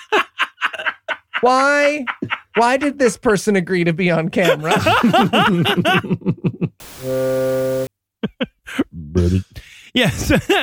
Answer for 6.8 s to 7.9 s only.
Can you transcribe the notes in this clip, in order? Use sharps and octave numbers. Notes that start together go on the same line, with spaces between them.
C3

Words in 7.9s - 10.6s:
Yes,